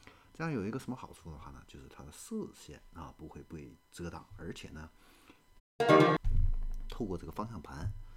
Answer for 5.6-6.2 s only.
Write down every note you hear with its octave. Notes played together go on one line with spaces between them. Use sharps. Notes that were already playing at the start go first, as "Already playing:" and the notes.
A#3
D#3 G3
F3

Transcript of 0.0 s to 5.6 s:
这样有一个什么好处的话呢？就是它的视线啊不会被遮挡，而且呢，